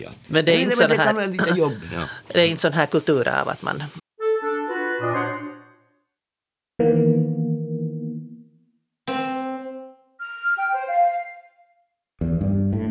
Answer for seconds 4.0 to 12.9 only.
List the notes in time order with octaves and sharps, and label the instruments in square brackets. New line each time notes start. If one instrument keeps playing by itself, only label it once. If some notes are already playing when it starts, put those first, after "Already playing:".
[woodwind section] A4
D4 A4
F4 F#4 B4
A#2 D4 D#5
D4 F#4 C5 C#5 F#5 C6
[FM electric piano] D#3 E3 A#3 B3
[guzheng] C4
[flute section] F6
G5
C5
F5
[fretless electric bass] E2
G2
A2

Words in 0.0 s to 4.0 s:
Ja. Men det är inte sån här, lite jobb. Ja. Det är inte sån här kultur av att man